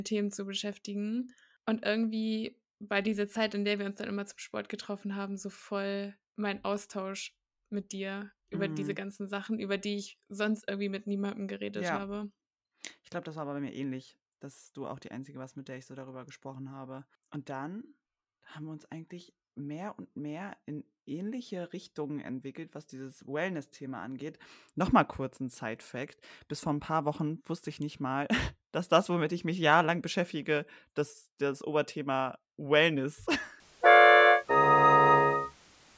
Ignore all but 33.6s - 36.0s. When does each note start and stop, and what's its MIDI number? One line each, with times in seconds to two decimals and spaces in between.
33.84 34.34 65
33.84 34.34 69
33.84 34.34 71
33.84 34.34 73
33.84 34.34 74
33.84 34.34 77
34.49 35.45 37
34.49 35.45 50
34.49 35.45 68
34.49 35.45 82
34.49 35.45 87